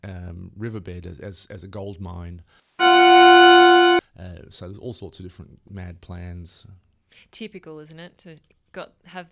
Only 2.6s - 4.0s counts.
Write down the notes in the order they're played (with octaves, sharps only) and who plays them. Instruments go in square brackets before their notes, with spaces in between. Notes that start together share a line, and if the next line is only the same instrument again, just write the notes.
[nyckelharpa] F4 F#5